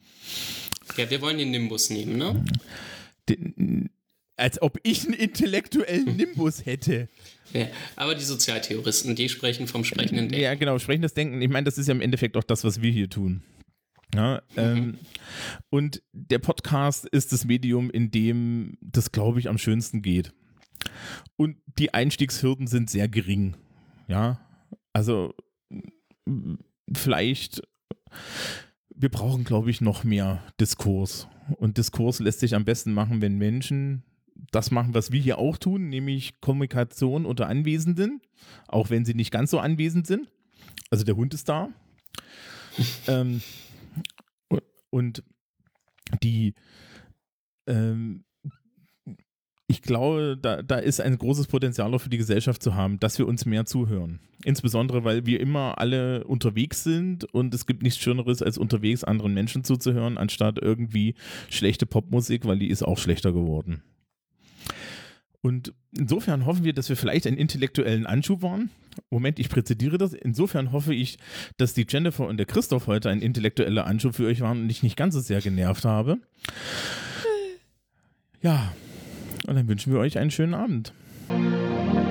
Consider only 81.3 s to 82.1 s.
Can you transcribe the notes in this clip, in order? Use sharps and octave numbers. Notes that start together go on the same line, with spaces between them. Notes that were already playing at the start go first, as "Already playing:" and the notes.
Already playing: A#2 F3 A#3 F4
F2 D#3 G3 A#3